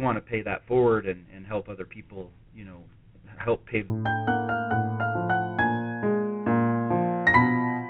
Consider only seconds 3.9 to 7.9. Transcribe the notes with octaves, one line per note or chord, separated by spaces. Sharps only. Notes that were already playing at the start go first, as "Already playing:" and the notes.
Already playing: A2
G5 G6
A#3 F#5 F#6
F5 F6
A2 F#5 F#6
F5 F6
F3
F#5 F#6
A#2 G#5 G#6
G#3
A#2
F3
A#6
B2 B5 B6